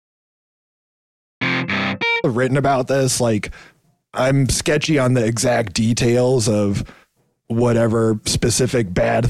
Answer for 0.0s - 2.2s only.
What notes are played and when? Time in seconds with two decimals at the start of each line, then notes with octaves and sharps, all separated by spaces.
1.42 C3 F3
1.69 G2 C3
2.02 A#4